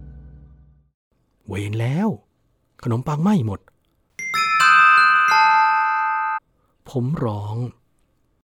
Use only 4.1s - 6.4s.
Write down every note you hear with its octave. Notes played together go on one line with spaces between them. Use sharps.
C7
E6 A6 D7 D#7
C6 D#6 F#6 G6 E7 F#7
F#6
A5 F6 C7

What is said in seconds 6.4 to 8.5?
ผมร้อง